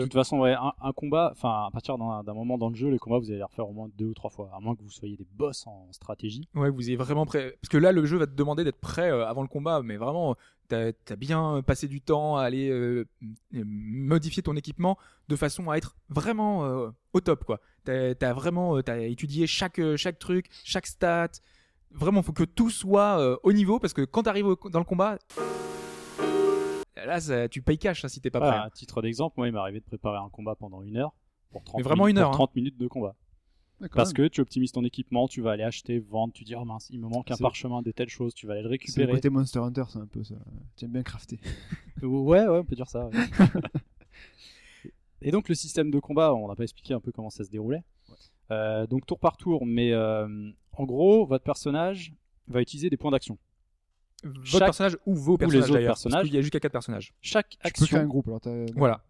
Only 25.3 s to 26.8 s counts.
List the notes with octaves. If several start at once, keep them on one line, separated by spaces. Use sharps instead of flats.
D#3 G3 A#3 D#4 F#4 A4
D#3 G3 A#3 D#4 F#4 G#4
G4
G#4